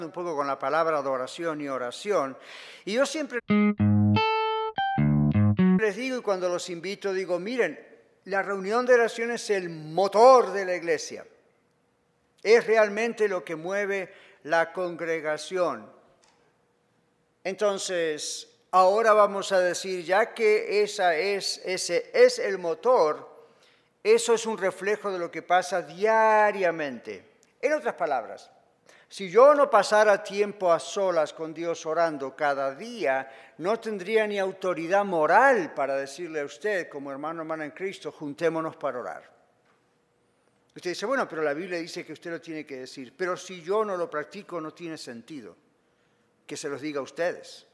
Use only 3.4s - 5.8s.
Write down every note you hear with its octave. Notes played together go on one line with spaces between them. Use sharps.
G#3
G#2
A4
G5
D2
G#2
F#3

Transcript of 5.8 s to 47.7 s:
les digo y cuando los invito digo, miren, la reunión de oración es el motor de la iglesia. Es realmente lo que mueve la congregación. Entonces, ahora vamos a decir, ya que esa es, ese es el motor, eso es un reflejo de lo que pasa diariamente. En otras palabras, si yo no pasara tiempo a solas con Dios orando cada día, no tendría ni autoridad moral para decirle a usted, como hermano hermana en Cristo, juntémonos para orar. Usted dice, bueno, pero la Biblia dice que usted lo tiene que decir. Pero si yo no lo practico, no tiene sentido que se los diga a ustedes.